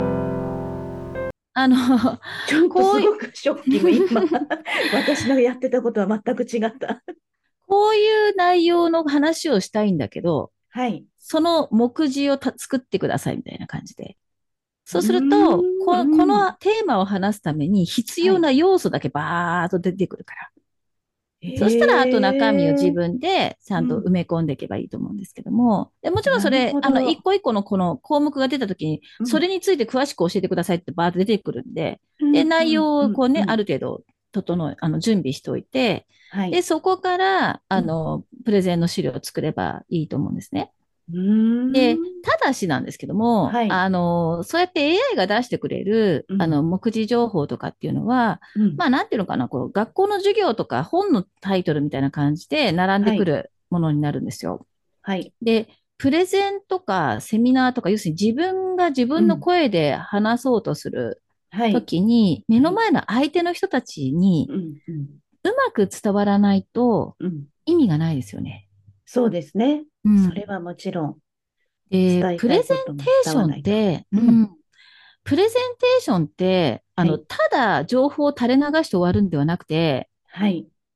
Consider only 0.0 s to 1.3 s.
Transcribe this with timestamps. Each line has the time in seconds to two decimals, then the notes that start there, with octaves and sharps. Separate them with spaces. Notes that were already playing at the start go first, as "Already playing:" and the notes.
Already playing: F2 C3 G3 B4
1.15 C5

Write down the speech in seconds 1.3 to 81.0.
あの、ちょっことすごくショッキング、今。私のやってたことは全く違った。こういう内容の話をしたいんだけど、はい。その目次をた作ってくださいみたいな感じで。そうするうと、ここのテーマを話すために必要な要素だけバーっと出てくるから。そしたら、あと中身を自分でちゃんと埋め込んでいけばいいと思うんですけども。でもちろんそれ、あの、一個一個のこの項目が出たときに、うんそれについて詳しく教えてくださいってバーっと出てくるんで、うんで、内容をこうね、ある。る程度、整え、あの、準備しておいて、はい。で、そこから、あの、プレゼンの資料を作ればいいと思うんですね。で、ただしなんですけども、はい。あの、そうやって AI が出してくれる、うん。あの、目次情報とかっていうのは、うん。まあ、なんていうのかな、こう、学校の授業とか本のタイトルみたいな感じで並んでくるものになるんですよ。はい。で、プレゼンとかセミナーとか、要するに自分が自分の声で話そうとするはい。時に、目の前の相手の人たちにうん。うん。うまく伝わらないとうん。意味がないですよね。そうですね。うんそれはもちろん。伝えプレゼンテーションって、ううんん。プレゼンテーションって、あの、はいただ情報を垂れ流して終わるんではなくて、はい。